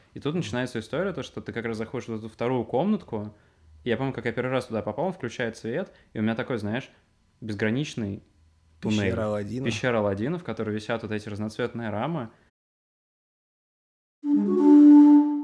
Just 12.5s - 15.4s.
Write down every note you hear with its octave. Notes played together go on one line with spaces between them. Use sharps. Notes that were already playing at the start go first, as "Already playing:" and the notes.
D4
G#3
F#4
D4